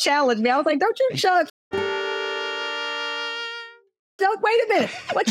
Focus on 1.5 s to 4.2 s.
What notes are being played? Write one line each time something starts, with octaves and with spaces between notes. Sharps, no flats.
D4 G4 A4 A#4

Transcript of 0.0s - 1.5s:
challenge me. I was like, don't you shut